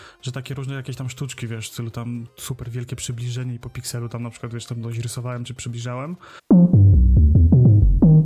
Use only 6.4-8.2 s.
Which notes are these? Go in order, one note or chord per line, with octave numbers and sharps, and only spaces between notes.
F3
G2
B1
D2
E2
B2
G#2
F#1
D#3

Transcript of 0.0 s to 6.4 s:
że takie różne jakieś tam sztuczki, wiesz, w stylu tam super wielkie przybliżenie i po pikselu tam na przykład, wiesz, tam dość rysowałem czy przybliżałem.